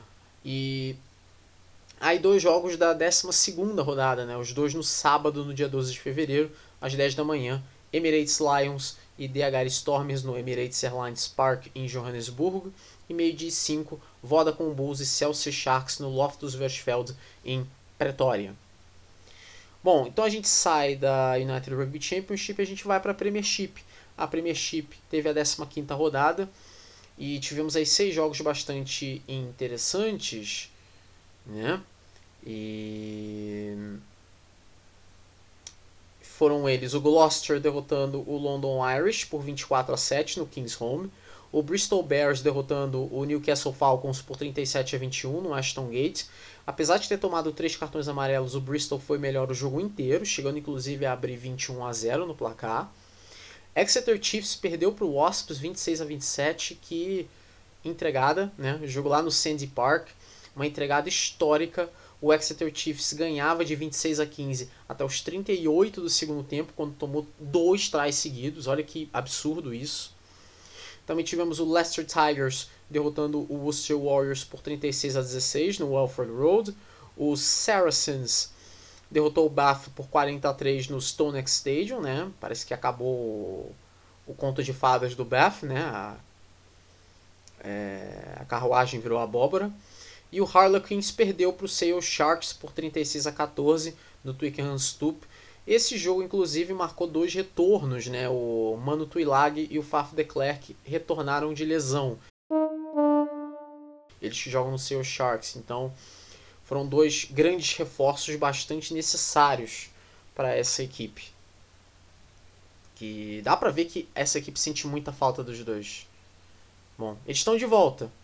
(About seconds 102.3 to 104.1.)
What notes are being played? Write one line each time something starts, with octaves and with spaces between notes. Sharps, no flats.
D#4
D4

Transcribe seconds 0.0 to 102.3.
E aí dois jogos da 12 rodada, né? os dois no sábado, no dia 12 de fevereiro, às 10 da manhã. Emirates Lions e DHL Stormers no Emirates Airlines Park, em Johannesburgo. E meio-dia 5, Vodacom Bulls e Chelsea Sharks no Loftus Versfeld, em Pretória. Bom, então a gente sai da United Rugby Championship e a gente vai para a Premiership a Premiership teve a 15 rodada e tivemos aí seis jogos bastante interessantes, né? E foram eles o Gloucester derrotando o London Irish por 24 a 7 no Kings Home, o Bristol Bears derrotando o Newcastle Falcons por 37 a 21 no Ashton Gate. Apesar de ter tomado três cartões amarelos, o Bristol foi melhor o jogo inteiro, chegando inclusive a abrir 21 a 0 no placar. Exeter Chiefs perdeu para o Wasps 26 a 27, que entregada, né? Jogo lá no Sandy Park, uma entregada histórica. O Exeter Chiefs ganhava de 26 a 15 até os 38 do segundo tempo, quando tomou dois tries seguidos. Olha que absurdo isso. Também tivemos o Leicester Tigers derrotando o Worcester Warriors por 36 a 16 no Welford Road. Os Saracens derrotou o Bath por 43 no Stonex Stadium, né? Parece que acabou o conto de fadas do Beth, né? A, é, a carruagem virou abóbora. E o Harlequins perdeu para o Sale Sharks por 36 a 14 no Twickenham Stoop. Esse jogo, inclusive, marcou dois retornos. Né? O Manu Tuilag e o Faf de Klerk retornaram de lesão.